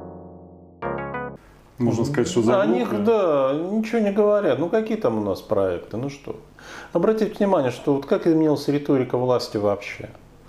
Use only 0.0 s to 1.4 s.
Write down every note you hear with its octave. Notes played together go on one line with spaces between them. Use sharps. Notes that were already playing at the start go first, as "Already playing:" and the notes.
Already playing: F2 D#3 F#3
C#2 C#3 F3 A#3 A#4
C#4 C#5
B3 B4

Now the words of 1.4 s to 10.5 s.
можно сказать, что заглохли. О них, да, ничего не говорят. Ну какие там у нас проекты, ну что. Обратите внимание, что вот как изменилась риторика власти вообще.